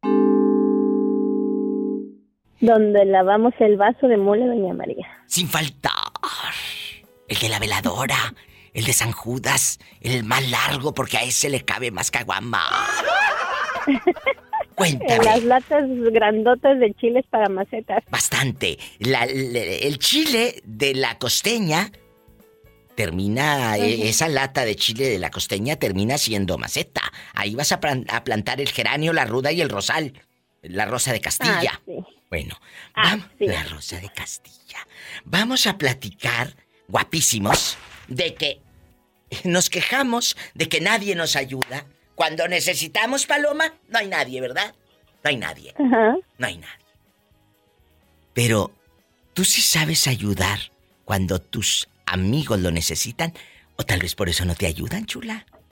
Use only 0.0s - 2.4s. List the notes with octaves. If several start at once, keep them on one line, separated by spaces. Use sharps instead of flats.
G#3 C4 D4 G4 A4